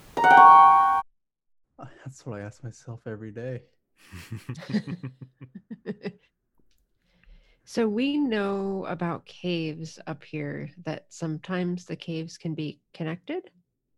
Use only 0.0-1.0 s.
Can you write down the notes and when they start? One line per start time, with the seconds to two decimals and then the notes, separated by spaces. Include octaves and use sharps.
0.17 A#5
0.24 F#5
0.30 G5
0.37 C#6